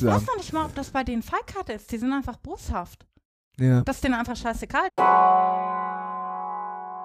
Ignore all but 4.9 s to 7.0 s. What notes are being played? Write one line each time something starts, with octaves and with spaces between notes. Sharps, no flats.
F#3 G#3 B4 F#5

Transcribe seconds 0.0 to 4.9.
zu weiß sagen. noch nicht mal, ob das bei denen Feigheit ist. Die sind einfach boshaft. Ja. Das ist denen einfach scheißegal.